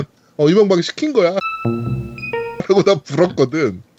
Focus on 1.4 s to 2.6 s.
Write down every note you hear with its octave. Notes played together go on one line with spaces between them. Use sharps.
E6
A#2
C2
D#7
A#4